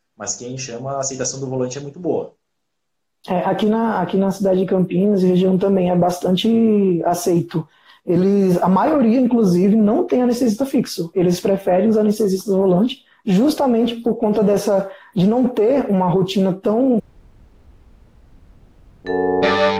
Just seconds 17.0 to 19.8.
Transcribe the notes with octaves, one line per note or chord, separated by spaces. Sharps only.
F#2 A4
G2 D5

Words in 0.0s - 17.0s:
Mas quem chama, a aceitação do volante é muito boa. É, aqui, na, aqui na cidade de Campinas, região também é bastante aceito. Eles, a maioria, inclusive, não tem anestesista fixo. Eles preferem os anestesistas volantes, justamente por conta dessa de não ter uma rotina tão